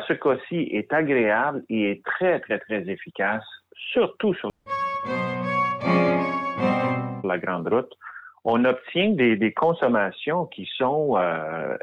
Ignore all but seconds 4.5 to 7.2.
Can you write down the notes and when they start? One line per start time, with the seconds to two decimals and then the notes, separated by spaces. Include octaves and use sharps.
4.67 C#5
5.05 B2 F#3 B3 C5
5.43 C#5
5.81 C3 F3 G#3 C#4 D5
6.19 C#5
6.57 B2 G3 C4 C5